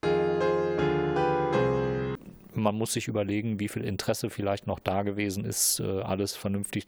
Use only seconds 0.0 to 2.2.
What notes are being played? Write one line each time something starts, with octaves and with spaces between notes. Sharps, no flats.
F2 D#3 F4 G#4
G#4 C5
D#2 D3 F3 F4 G#4
G4 B4
C2 C3 F3 G#4 C5